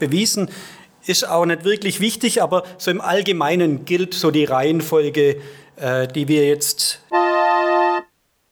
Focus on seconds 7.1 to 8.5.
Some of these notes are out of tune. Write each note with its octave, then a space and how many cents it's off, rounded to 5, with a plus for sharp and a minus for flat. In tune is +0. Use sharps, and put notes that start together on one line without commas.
F4 +0 D#5 +0 A5 +0